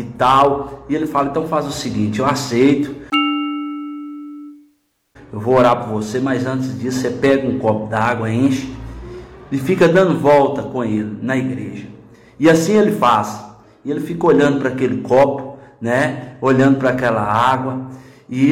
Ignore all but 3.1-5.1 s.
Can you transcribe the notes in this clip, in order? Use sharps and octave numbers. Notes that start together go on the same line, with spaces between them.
D4 E6 C#7 F7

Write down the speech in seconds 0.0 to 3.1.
tal. E ele fala: Então faz o seguinte, eu aceito,